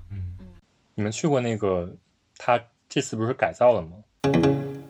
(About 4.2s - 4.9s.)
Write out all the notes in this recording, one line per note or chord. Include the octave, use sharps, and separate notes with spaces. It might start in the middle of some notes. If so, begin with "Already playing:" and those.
C#3
E2
C#3